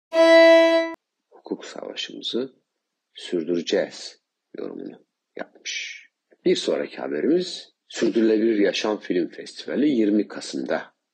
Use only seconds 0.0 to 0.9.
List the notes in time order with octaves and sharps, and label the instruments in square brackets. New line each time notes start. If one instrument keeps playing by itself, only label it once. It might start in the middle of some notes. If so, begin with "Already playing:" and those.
[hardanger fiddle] E4 E5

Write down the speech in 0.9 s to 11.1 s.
hukuk savaşımızı sürdüreceğiz yorumunu yapmış. Bir sonraki haberimiz Sürdürülebilir Yaşam Film Festivali 20 Kasım'da